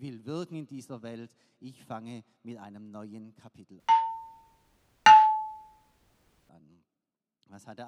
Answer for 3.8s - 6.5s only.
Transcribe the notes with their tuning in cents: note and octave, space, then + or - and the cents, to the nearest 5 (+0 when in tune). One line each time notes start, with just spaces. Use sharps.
A5 +40
A5 -30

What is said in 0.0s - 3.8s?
will wirken in dieser Welt, ich fange mit einem neuen Kapitel